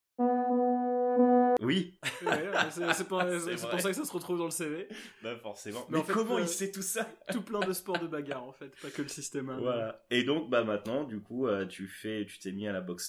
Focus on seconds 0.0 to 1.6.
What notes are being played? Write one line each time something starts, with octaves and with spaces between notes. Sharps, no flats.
B3
B3
B3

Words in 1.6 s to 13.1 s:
Oui. Ouais, c'est pour, ça que ça se retrouve dans le CV. Bah, forcément. Mais Mais, en fait, comment euh, il sait tout ça? Tout plein de sports de bagarre en fait, pas que le système. hein. Voilà. Et donc, bah, maintenant, du coup, euh, tu fais, tu t'es mis à la boxe